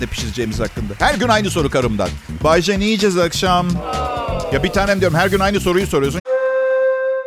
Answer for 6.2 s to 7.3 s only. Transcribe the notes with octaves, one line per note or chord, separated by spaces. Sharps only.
C5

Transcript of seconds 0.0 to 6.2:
ne pişireceğimiz hakkında. Her gün aynı soru karımdan. Bayce ne yiyeceğiz akşam? Ya bir tanem diyorum her gün aynı soruyu soruyorsun.